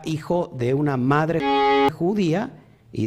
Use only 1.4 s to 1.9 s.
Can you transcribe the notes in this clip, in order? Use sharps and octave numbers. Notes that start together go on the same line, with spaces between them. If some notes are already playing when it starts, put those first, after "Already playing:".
Already playing: C#4 G#4